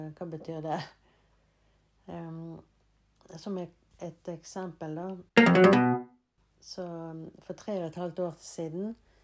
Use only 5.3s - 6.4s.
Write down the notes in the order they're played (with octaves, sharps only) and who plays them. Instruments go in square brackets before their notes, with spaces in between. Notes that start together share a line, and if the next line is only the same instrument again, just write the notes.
[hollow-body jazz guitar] A#3
F2
F#3
G2
B2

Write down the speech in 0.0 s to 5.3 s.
hva betyr det? Um, som et, et, eksempel, da.